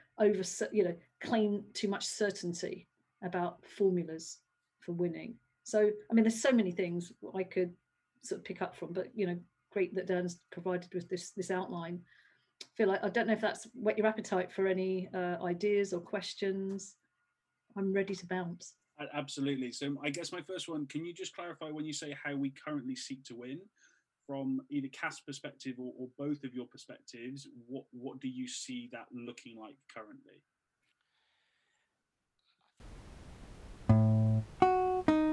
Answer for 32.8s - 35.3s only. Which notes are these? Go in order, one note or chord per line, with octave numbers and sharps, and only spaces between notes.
A2
F#4
D#4